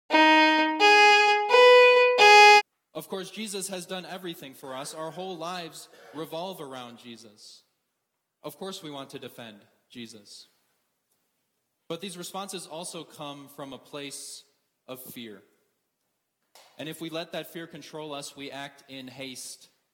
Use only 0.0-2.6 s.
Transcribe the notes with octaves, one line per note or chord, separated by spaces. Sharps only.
D#4
G#4
B4
G#4